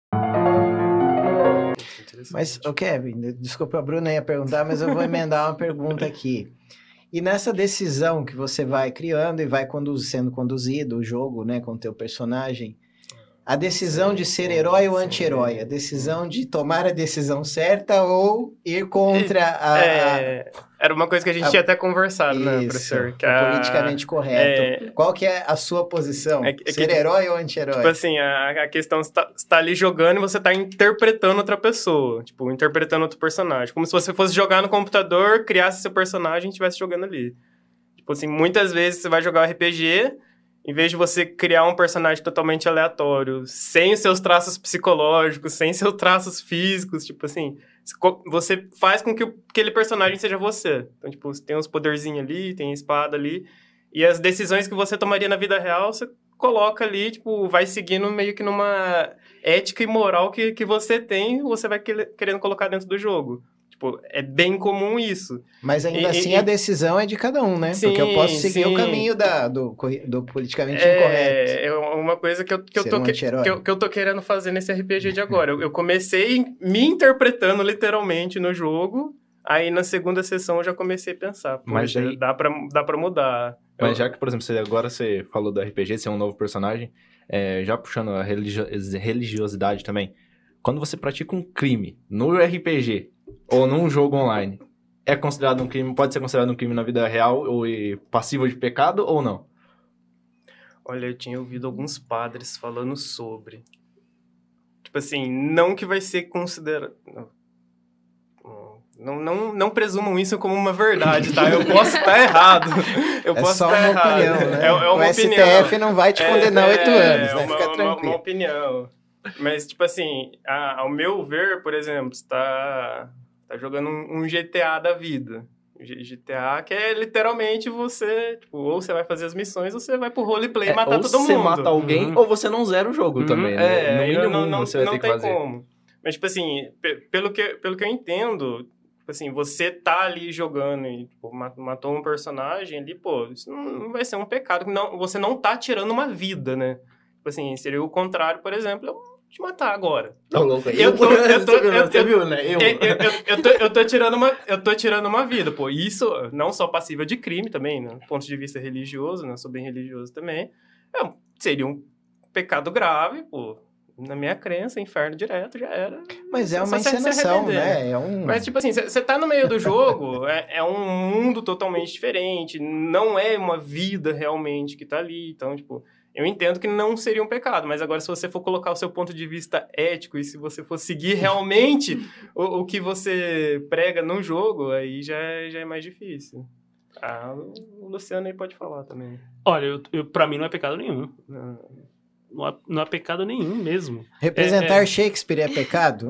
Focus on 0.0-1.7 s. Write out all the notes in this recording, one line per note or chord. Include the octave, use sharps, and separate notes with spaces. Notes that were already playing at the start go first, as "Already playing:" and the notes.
A2 F#5
F5
F3 D#5
C#5 F5
A2
F3
C3 F#5
F5
D#5
F#3 C#5 F5
C5
C3 A#4 C#5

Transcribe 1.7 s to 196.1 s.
Mas, o Kevin, desculpa, a Bruna ia perguntar, mas eu vou emendar uma pergunta aqui. E nessa decisão que você vai criando e vai sendo conduzido o jogo, né, com o teu personagem, a decisão de ser herói ou anti-herói, a decisão de tomar a decisão certa ou ir contra a. É, era uma coisa que a gente a, tinha até conversado, né, isso, né, professor? Que a, politicamente correto. É, Qual que é a sua posição? É, é ser que, herói ou anti-herói? Tipo assim, a, a questão está tá ali jogando e você está interpretando outra pessoa. Tipo, interpretando outro personagem. Como se você fosse jogar no computador, criasse seu personagem e estivesse jogando ali. Tipo assim, muitas vezes você vai jogar RPG em vez de você criar um personagem totalmente aleatório, sem os seus traços psicológicos, sem seus traços físicos, tipo assim, você faz com que aquele personagem seja você. Então, tipo, você tem uns poderzinhos ali, tem espada ali, e as decisões que você tomaria na vida real, você coloca ali, tipo, vai seguindo meio que numa ética e moral que, que você tem, você vai querendo colocar dentro do jogo. Tipo, é bem comum isso. Mas ainda e, assim e, a decisão é de cada um, né? Sim, Porque eu posso seguir sim. o caminho da, do, do politicamente é, incorreto. É uma coisa que eu, que, eu tô, um que, que, eu, que eu tô querendo fazer nesse RPG de agora. eu, eu comecei me interpretando literalmente no jogo, aí na segunda sessão eu já comecei a pensar. Mas aí... dá, pra, dá pra mudar. Mas eu... já que, por exemplo, você, agora você falou do RPG, ser é um novo personagem, é, já puxando a religio religiosidade também, quando você pratica um crime no RPG, ou num jogo online, é considerado um crime, pode ser considerado um crime na vida real ou passivo de pecado ou não? Olha, eu tinha ouvido alguns padres falando sobre. Tipo assim, não que vai ser considerado. Não, não, não presumam isso como uma verdade, tá? Eu posso estar errado. Eu é posso só estar uma errado. opinião, né? É, é uma o opinião. STF não vai te condenar é, oito anos, é vai uma, ficar uma, tranquilo. uma opinião. Mas, tipo assim, a, ao meu ver, por exemplo, você tá, tá jogando um, um GTA da vida. GTA, que é literalmente você, tipo, ou você vai fazer as missões, ou você vai pro roleplay e É, matar ou todo você mundo. mata alguém, Uhum. ou você não zera o jogo Uhum. também, né? É, no mínimo não, não, você vai não ter que tem fazer. como. Mas, tipo assim, pe- pelo que, pelo que eu entendo, tipo assim, você tá ali jogando e tipo, ma- matou um personagem ali, pô, isso não, não vai ser um pecado. Não, você não tá tirando uma vida, né? Tipo assim, seria o contrário, por exemplo, eu te matar agora. Tá louco. Eu tô- eu tô- eu- Você viu, né? Eu... Eu, eu, eu- eu tô, eu tô tirando uma, eu tô tirando uma vida, pô. Isso não só passível de crime também, né? Do ponto de vista religioso, né? Sou bem religioso também. É, seria um pecado grave, pô. Na minha crença, inferno direto já era. Mas é uma encenação, né? É um... Mas, tipo assim, você tá no meio do jogo, é, é um mundo totalmente diferente, não é uma vida realmente que tá ali. Então, tipo, eu entendo que não seria um pecado, mas agora, se você for colocar o seu ponto de vista ético e se você for seguir realmente o, o que você prega no jogo, aí já, é- já é mais difícil. Ah, o Luciano aí pode falar também. Olha, eu, eu, pra mim não é pecado nenhum. Não é, não é pecado nenhum mesmo. Representar é- é- Shakespeare é pecado?